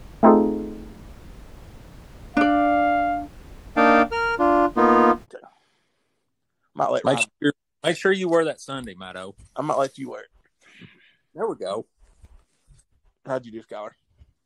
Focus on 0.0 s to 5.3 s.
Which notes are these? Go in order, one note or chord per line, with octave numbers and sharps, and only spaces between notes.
A3 C4 D#4 F4 G#4 A4
D4 D5 F5
A#3 D4 D#4 F5 G5 A5
A#4 F6
D4 F4
A#3 B3 D#4 F4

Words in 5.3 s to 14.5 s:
too. Might let Make Ryan, sure, make sure you wear that Sunday, Matto. I might let you wear it. There we go. How'd you do, Skyler?